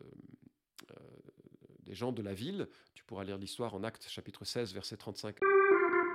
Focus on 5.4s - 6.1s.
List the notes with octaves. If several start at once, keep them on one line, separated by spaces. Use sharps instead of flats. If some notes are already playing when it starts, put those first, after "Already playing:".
G4
F4
F4